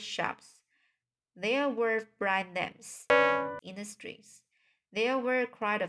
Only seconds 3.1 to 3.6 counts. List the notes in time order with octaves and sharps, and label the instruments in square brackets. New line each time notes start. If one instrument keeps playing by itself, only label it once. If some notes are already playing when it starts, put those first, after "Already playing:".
Already playing: [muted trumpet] C#4 [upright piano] B4 D5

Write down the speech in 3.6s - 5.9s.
in the streets. There were quite a